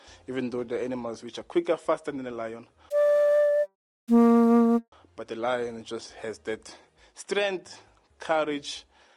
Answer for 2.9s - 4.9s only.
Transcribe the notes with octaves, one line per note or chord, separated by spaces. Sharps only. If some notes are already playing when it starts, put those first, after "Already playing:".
D5
A#3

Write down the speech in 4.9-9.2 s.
but the lion just has that strength, courage,